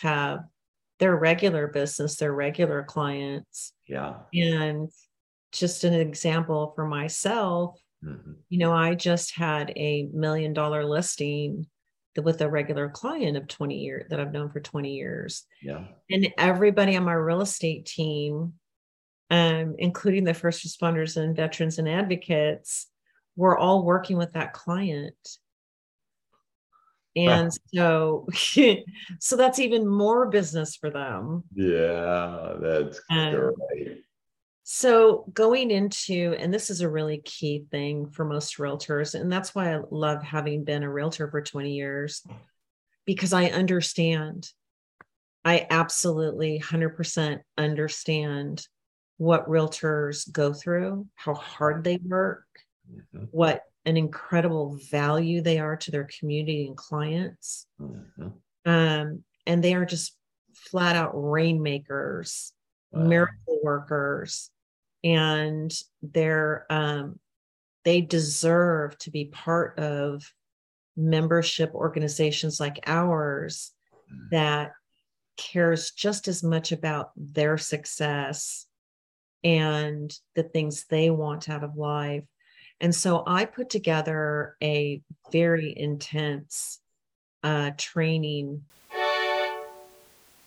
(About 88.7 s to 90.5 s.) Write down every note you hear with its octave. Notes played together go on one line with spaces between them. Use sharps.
F#4 A4 D5 F#5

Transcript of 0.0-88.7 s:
have their regular business, their regular clients. Yeah. And just an example for myself, mm-hmm. you know, I just had a million dollar listing with a regular client of 20 years that I've known for 20 years. Yeah. And everybody on my real estate team, um, including the first responders and veterans and advocates, were all working with that client and so so that's even more business for them yeah that's um, great so going into and this is a really key thing for most realtors and that's why i love having been a realtor for 20 years because i understand i absolutely 100% understand what realtors go through how hard they work mm-hmm. what an incredible value they are to their community and clients. Mm-hmm. Um, and they are just flat out rainmakers, Wow. miracle workers, and they're um, they deserve to be part of membership organizations like ours Mm. that cares just as much about their success and the things they want out of life. And so I put together a very intense uh, training